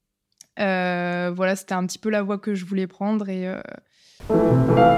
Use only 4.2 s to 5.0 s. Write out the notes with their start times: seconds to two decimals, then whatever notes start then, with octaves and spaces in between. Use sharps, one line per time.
4.30 E3 A3
4.50 C3
4.68 E3 A3
4.77 F5